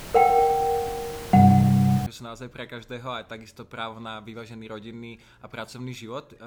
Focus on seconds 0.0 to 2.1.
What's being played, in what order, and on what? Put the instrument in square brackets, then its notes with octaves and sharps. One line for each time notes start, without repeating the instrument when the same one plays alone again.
[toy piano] A#4 F#5 G5
[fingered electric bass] G2 C3 G3 [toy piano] F#5